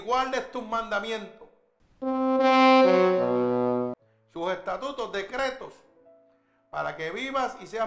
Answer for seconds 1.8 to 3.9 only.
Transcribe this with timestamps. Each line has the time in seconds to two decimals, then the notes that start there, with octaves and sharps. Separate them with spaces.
2.02 C4
2.39 C4
2.84 F#3
3.19 B2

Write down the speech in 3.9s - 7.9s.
sus estatutos, decretos, para que vivas y seas